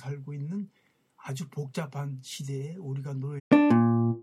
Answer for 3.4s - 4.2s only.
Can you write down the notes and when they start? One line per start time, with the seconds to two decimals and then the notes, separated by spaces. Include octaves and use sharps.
3.52 D4
3.70 A#2